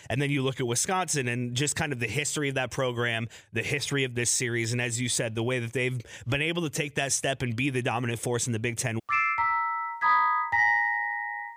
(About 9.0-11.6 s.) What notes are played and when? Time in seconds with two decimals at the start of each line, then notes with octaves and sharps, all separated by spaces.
9.09 D6 E6 A6 C7 D7 E7
9.38 A#5 E6 B6
10.01 A#5 B5 D#6 G#6 B6
10.52 G#5 A#5 A#6 B6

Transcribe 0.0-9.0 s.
And then you look at Wisconsin and just kind of the history of that program, the history of this series, and as you said, the way that they've been able to take that step and be the dominant force in the Big Ten